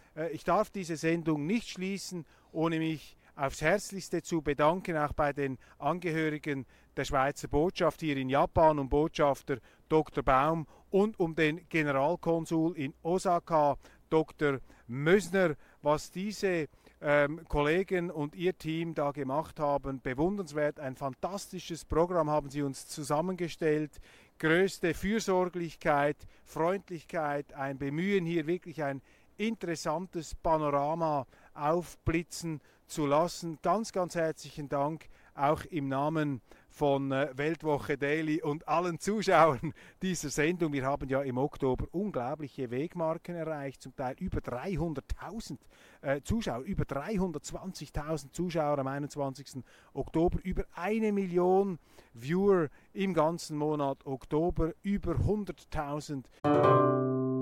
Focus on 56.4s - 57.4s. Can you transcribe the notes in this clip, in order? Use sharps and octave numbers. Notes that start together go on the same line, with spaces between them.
D3
B2
C3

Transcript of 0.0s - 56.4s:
Äh, ich darf diese Sendung nicht schließen, ohne mich aufs Herzlichste zu bedanken, auch bei den Angehörigen der Schweizer Botschaft hier in Japan und Botschafter Dr. Baum und um den Generalkonsul in Osaka, Dr. Mösner, was diese ähm, Kollegen und ihr Team da gemacht haben. Bewundernswert, ein fantastisches Programm haben sie uns zusammengestellt. Größte Fürsorglichkeit, Freundlichkeit, ein Bemühen hier wirklich ein interessantes Panorama aufblitzen zu lassen. Ganz, ganz herzlichen Dank auch im Namen von äh, Weltwoche Daily und allen Zuschauern dieser Sendung. Wir haben ja im Oktober unglaubliche Wegmarken erreicht, zum Teil über 300.000 äh, Zuschauer, über 320.000 Zuschauer am 21. Oktober, über eine Million Viewer im ganzen Monat Oktober, über 100.000